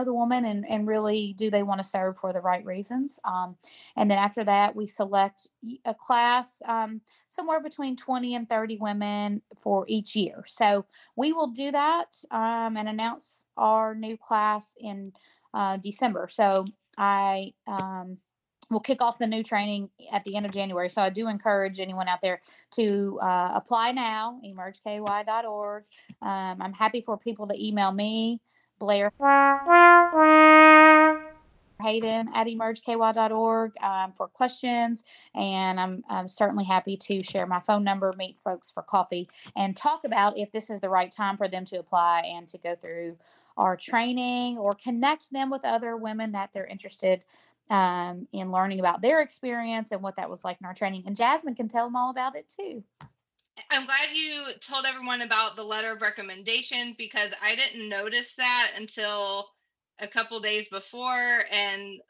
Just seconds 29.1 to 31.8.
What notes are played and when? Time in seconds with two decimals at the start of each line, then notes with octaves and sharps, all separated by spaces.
29.22 C#4
29.67 F4
30.14 D#4